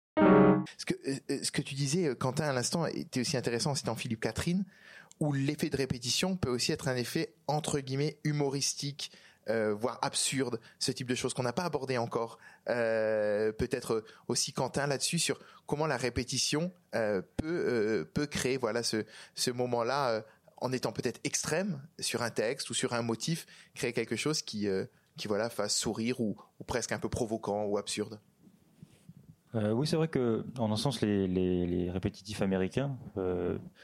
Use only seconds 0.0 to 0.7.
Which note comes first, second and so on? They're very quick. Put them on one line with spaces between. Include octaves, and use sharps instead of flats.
D#4 G3 F#3 C#3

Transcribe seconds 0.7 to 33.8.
Ce que, euh, ce que tu disais, Quentin, à l'instant, était aussi intéressant, c'était en Philippe Catherine, où l'effet de répétition peut aussi être un effet entre guillemets humoristique, euh, voire absurde, ce type de choses qu'on n'a pas abordé encore. Euh, Peut-être aussi Quentin là-dessus sur comment la répétition euh, peut peut créer voilà ce ce moment-là en étant peut-être extrême sur un texte ou sur un motif, créer quelque chose qui, euh, qui voilà, fasse sourire ou, presque un peu provoquant ou absurde. Euh, oui, c'est vrai que, en un sens, les, répétitifs américains, euh,